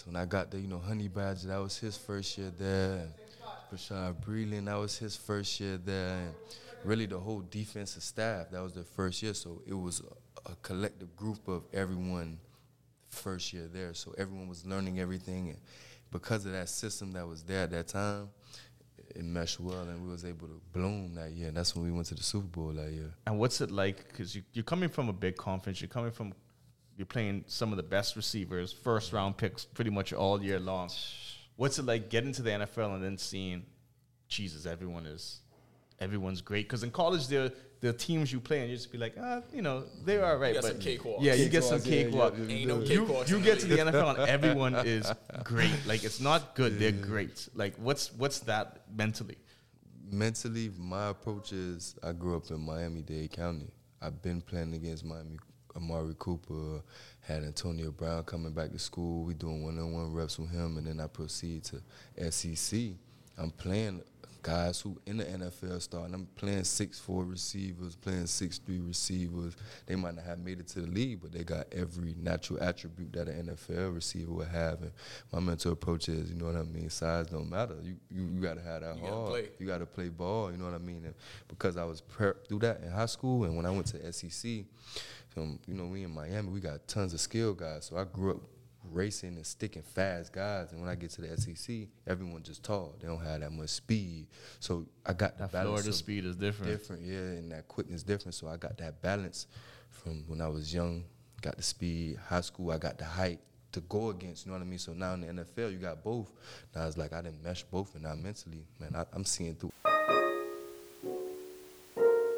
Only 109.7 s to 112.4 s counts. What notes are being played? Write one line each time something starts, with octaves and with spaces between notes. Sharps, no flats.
D#5 D#6
F4 G#4 C#5 D#5 D#6
D4 F#4 A4 C5
D4 F#4 A4 A#4 C5 A#5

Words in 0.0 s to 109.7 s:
So when I got the you know Honey Badger, that was his first year there. And Bashaud Breeland, that was his first year there. And really the whole defensive staff, that was their first year. So it was a, a collective group of everyone first year there. So everyone was learning everything. And because of that system that was there at that time, it meshed well and we was able to bloom that year. And that's when we went to the Super Bowl that year. And what's it like? Because you, you're coming from a big conference. You're coming from, you're playing some of the best receivers, first round picks, pretty much all year long. What's it like getting to the NFL and then seeing, Jesus, everyone is, everyone's great? Because in college, there the teams you play and you just be like, ah, you know, they're all right. You get but some cakewalks. Yeah, you get some Cakewalks, yeah, cakewalk. yeah, Ain't no You, cakewalks. you in get to the. NFL and everyone is great. Like it's not good, they're great. Like what's what's that mentally? Mentally, my approach is I grew up in Miami Dade County. I've been playing against Miami. Amari Cooper had Antonio Brown coming back to school. We doing one-on-one reps with him, and then I proceed to SEC. I'm playing guys who in the NFL starting. I'm playing six four receivers, playing six three receivers. They might not have made it to the league, but they got every natural attribute that an NFL receiver would have. And my mental approach is, you know what I mean. Size don't matter. You you, you got to have that You gotta hard. You got to play ball. You know what I mean. And because I was prepped through that in high school, and when I went to SEC, um, you know, we in Miami, we got tons of skill guys. So I grew up racing and sticking fast guys. And when I get to the SEC, everyone just tall. They don't have that much speed. So I got the That balance Florida speed is different. different, yeah, and that quickness different. So I got that balance from when I was young. Got the speed. High school, I got the height to go against. You know what I mean? So now in the NFL, you got both. Now it's like I didn't mesh both, and now mentally, man, I, I'm seeing through